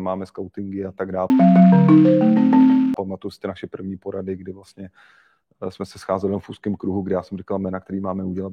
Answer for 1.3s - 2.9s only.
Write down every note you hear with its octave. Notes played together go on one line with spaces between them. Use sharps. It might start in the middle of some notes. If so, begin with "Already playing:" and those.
Already playing: C4
F#3
F#3
D3
D#4
C5
A3
C4
C4
C4